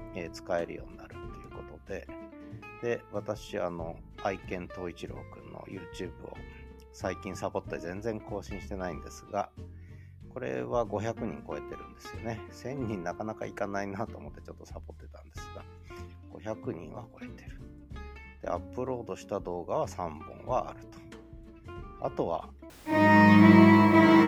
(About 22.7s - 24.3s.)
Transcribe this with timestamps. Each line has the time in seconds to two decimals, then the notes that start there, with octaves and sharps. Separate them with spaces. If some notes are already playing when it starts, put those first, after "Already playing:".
22.90 G#2 D#3 F#3 D#4
23.42 E4
23.93 G#2 D#3 F#3 E4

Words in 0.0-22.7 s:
えー、使えるようになるということで、で、私、あの、愛犬東一郎くんの YouTube を 最近サボって全然更新してないんですが、これは500人超えてるんですよね。1000人なかなかいかないなと思ってちょっとサボってたんですが、500人は超えてる。で、アップロードした動画は3本はあると。あとは、